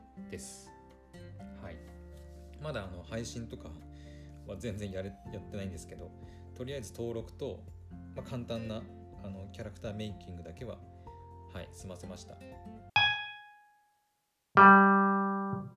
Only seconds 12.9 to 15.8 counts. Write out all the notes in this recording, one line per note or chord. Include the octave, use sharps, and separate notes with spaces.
G#5
G3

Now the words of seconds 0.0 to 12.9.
です。はい。まだあの配信とかは全然やれやってないんですけどとりあえず登録と、まあ、簡単なあのキャラクターメイキングだけははい済ませました。